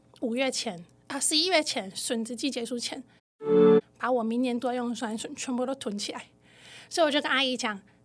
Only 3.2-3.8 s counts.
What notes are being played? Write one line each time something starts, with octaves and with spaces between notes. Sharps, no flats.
D3 F#3 A#3 D4 A4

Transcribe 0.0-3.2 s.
五月前啊，十一月前，笋子季结束前，